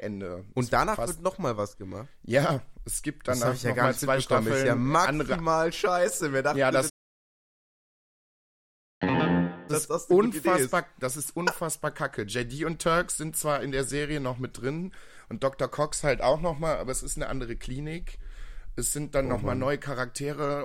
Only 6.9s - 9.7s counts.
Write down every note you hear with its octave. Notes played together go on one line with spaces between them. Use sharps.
F#2
C3
E2
D#3
F2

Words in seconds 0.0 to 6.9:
Ende. Und Es danach fast- wird noch mal was gemacht. ja, es gibt Das danach ich ja noch gar mal nicht zwei. Staffeln. Ist ja andere, maximal scheiße. Wer dachte, ja, das